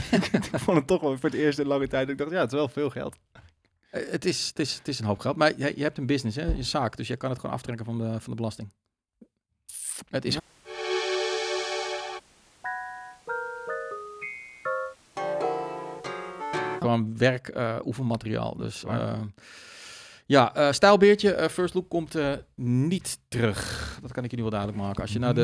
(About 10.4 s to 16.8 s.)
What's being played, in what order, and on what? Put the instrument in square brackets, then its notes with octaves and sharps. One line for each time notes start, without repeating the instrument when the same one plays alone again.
[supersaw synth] F#4 A4 D5 G5 G#5 C#6
[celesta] F#5 B5 F#6 G#6 A#6
A#4 B4 A#5 F6 G6
A#4 C5 D#5 D#6 F#6 A6
G#4 D#6
C7 C#7 D#7
C5 D#5 C#6 E6 F6 A6
[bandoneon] D3 F3 [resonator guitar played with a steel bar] G3 [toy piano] G5 C#6
[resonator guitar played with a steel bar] E4 [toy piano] G4 A#4 F#5
[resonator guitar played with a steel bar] F3 F#3 [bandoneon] G#4
[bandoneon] D4 A4
[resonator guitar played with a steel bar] A#2 D#3 F#3 [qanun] F#4 G5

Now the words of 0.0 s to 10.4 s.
ik vond het toch wel voor het eerst in lange tijd. Ik dacht, ja, het is wel veel geld. eh, het is, het, is, het is een hoop geld. Maar je, je hebt een business, hè? je zaak. Dus je kan het gewoon aftrekken van de, van de belasting. Het is Ja.